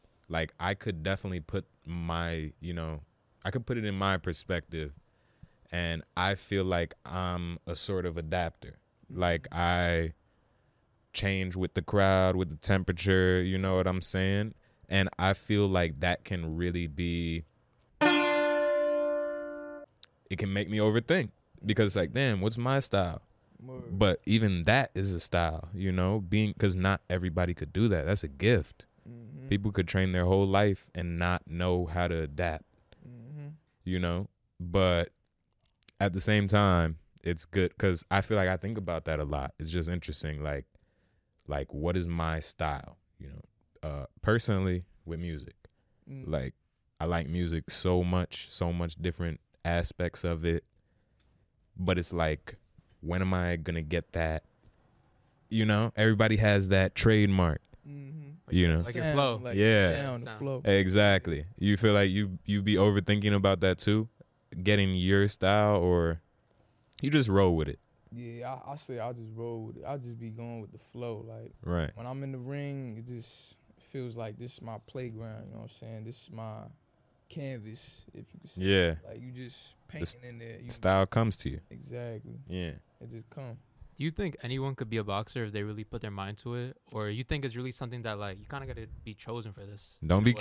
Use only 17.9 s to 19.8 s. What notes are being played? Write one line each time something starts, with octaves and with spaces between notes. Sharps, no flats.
D4 F4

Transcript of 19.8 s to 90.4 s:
it can make me overthink because it's like damn, what's my style? Word. But even that is a style, you know, being cuz not everybody could do that. That's a gift. Mhm. People could train their whole life and not know how to adapt Mhm. you know but at the same time it's good because I feel like I think about that a lot. It's just interesting, like like what is my style? You know, uh, personally with music, Mm. like I like music so much, so much different aspects of it. But it's like, when am I gonna get that? You know, everybody has that trademark. Mm-hmm. You know, Like your flow. Like Yeah. Sound. flow. exactly. You feel like you you be overthinking about that too, getting your style, or you just roll with it, Yeah, I, I say I just roll with it. I just be going with the flow. Like right? when I'm in the ring, it just feels like this is my playground. You know what I'm saying? This is my canvas, if you could say. Yeah, Like you just painting in there. You, style comes to you. Exactly. Yeah. It just come. Do you think anyone could be a boxer if they really put their mind to it, or you think it's really something that like you kind of got to be chosen for this? Don't in be a way?